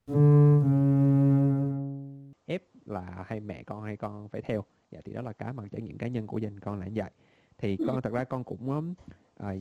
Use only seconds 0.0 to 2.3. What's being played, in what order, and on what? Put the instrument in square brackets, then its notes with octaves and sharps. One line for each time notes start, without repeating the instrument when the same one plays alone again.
[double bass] D3
C#3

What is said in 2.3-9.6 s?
ép là hay mẹ con hay con phải theo. Dạ thì đó là cái mà trải nghiệm cá nhân của đình con là như vậy. Thì con thật ra con cũng uh,